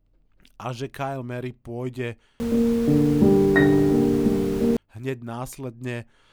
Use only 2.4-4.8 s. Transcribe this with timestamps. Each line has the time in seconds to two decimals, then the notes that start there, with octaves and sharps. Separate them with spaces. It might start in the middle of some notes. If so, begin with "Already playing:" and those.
Already playing: A#3
2.52 A#3
2.87 D3
3.21 G3
3.56 D3 A#6
3.92 A#3
4.25 G3
4.61 A#3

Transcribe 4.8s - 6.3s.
hneď následne